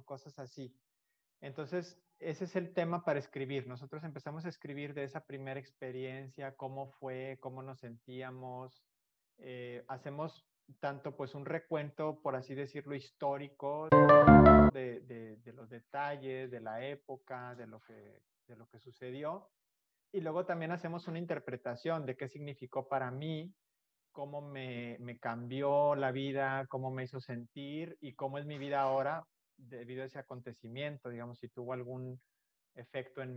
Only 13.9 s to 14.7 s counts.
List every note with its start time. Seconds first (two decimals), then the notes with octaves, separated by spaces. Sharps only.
13.92 D3 C5
14.09 D5
14.27 D2 F5
14.46 E5